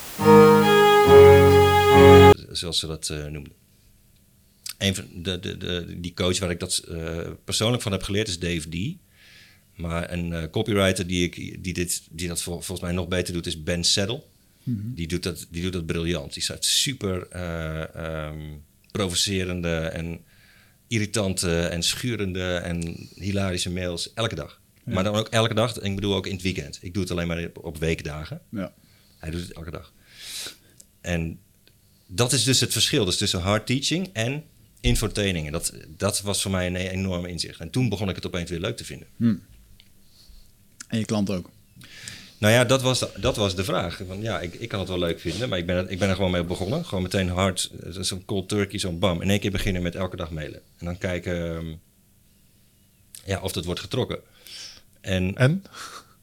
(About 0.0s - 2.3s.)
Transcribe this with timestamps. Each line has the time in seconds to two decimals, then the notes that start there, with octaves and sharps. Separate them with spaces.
0.18 G#2 D#3 A#4
0.62 G#4
1.04 F#2 C#3 G#4
1.48 G#4
1.90 F#2 C#3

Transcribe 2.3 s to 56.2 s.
zoals ze dat eh, noemden. Een van de, de, de, die coach waar ik dat eh, persoonlijk van heb geleerd is Dave D. Maar een copywriter die, ik, die, dit, die dat vol- volgens mij nog beter doet is Ben Saddle. Die, doet dat, die doet dat briljant. Die schrijft super eh, ehm, provocerende en irritante en schurende en hilarische mails elke dag. Ja. Maar dan ook elke dag. Ik bedoel ook in het weekend. Ik doe het alleen maar op, op weekdagen. Ja. Hij doet het elke dag. En dat is dus het verschil dus tussen hard teaching en infotaining. En dat, dat was voor mij een enorm inzicht. En toen begon ik het opeens weer leuk te vinden. Hm. En je klant ook. Nou ja, dat was de, dat was de vraag. Van, ja, ik, ik kan het wel leuk vinden, maar ik ben, er, ik ben er gewoon mee begonnen. Gewoon meteen hard, eh, zo'n cold turkey, zo'n bam. In één keer beginnen met elke dag mailen. En dan kijken ehm, ja, of dat wordt getrokken. En En?